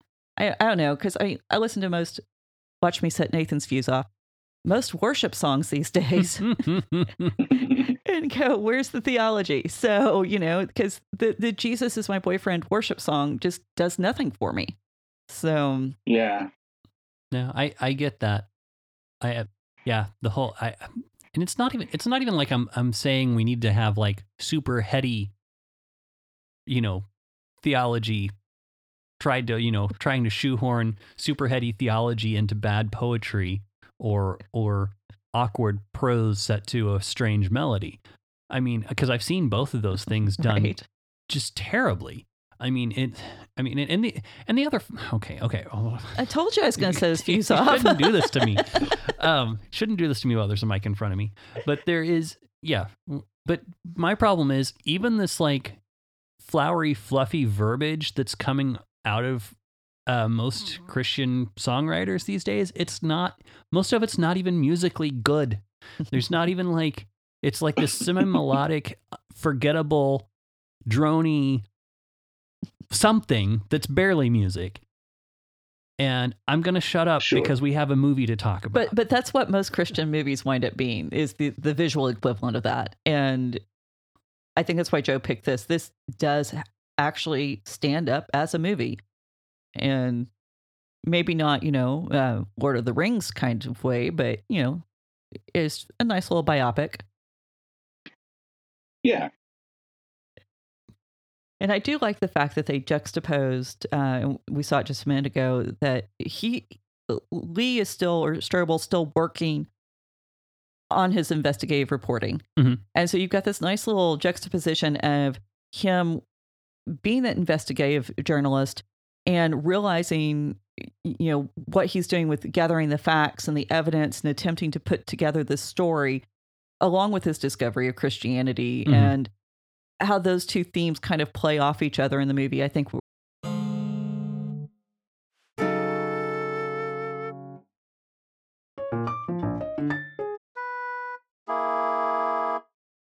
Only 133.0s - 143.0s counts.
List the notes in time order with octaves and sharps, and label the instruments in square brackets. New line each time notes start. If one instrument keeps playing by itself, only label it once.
[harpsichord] G#2 F3 F4 [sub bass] D3
[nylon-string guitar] C#3 F#3 D#4 [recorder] A4
[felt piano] C#5
A#2
D6
F3
A#1
D#5
D3
A6
G#4
[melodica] B4
A#3 E4 G#4